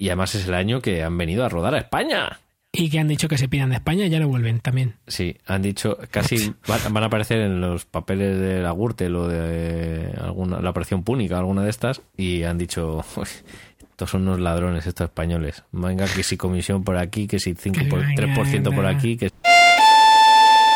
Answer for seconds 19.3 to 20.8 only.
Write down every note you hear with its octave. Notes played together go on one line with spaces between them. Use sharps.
F5
A5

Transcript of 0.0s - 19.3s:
Y además es el año que han venido a rodar a España. Y que han dicho que se pidan de España y ya no vuelven también. Sí, han dicho, casi van a aparecer en los papeles de la Gürtel o de alguna, la operación púnica, alguna de estas, y han dicho, "Uy, estos son unos ladrones, estos españoles. Venga, que si comisión por aquí, que si 5 por, Que 3% por aquí, que